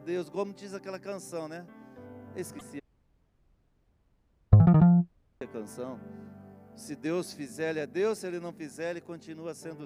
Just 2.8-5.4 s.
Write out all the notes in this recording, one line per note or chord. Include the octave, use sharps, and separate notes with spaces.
G#2
E3
F3
D#3
F3